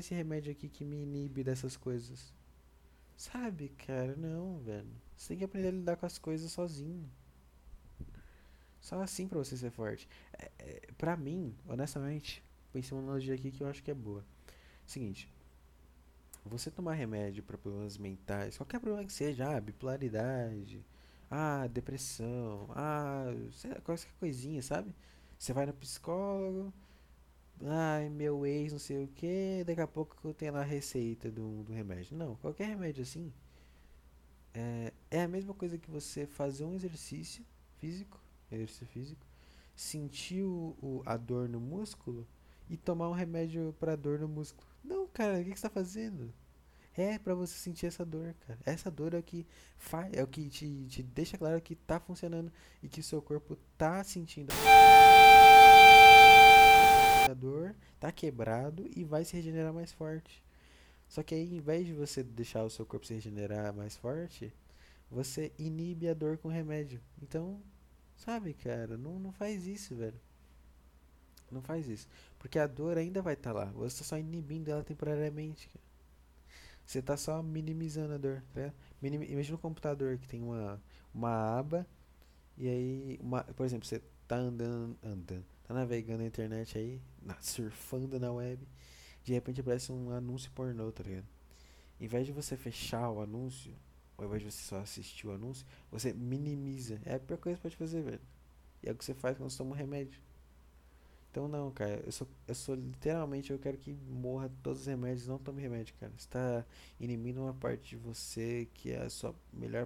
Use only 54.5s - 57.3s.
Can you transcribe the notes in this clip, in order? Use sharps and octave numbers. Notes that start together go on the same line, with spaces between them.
A4 G5